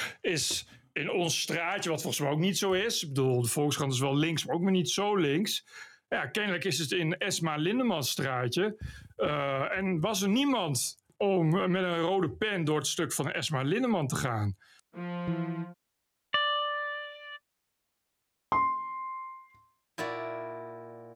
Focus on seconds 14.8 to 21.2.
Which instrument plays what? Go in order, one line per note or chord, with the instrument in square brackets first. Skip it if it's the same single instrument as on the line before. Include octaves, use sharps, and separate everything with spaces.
[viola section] F3
[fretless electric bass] E3
[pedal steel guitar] D5
[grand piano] C6
[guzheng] A#2 E4 F#4 D5